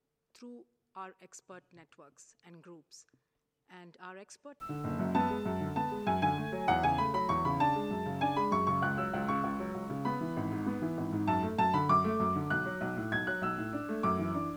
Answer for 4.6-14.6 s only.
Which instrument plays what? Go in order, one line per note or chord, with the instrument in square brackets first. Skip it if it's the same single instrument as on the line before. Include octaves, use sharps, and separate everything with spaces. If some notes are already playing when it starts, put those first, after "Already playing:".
Already playing: [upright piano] E6
D3
F#1
F#2
B3 A5
G#3
F#2
D3
B3 A5
G#3
F#2 G#5
D3 G#5
A3
F#3
E2 F#5
C#3 G#5
A3 B5
F#3 B5
E2 C#6
C#3 B5
D4 A5
G#3
F#2
C#3
D4 G#5
G#3 B5
F#2 C#6
C#3 C#6
C#2 F#6
F#3 E6
C#2
C#3 C#6
C#2
F#3
C#2
C#3
B3 B5
E3
G#1
G#2
B3
E3
G#1
G#2
F#2 A5
A3
F#2 A5
D3 B5
F#2 D6
A3
F#2
D3
B1 F#6
F#3
B1
A2
B1 G#6
F#3 F#6
B1 E6
A2
D4
A3
F#2 D6
E3
D4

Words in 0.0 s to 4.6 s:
through our expert networks and groups. And our expert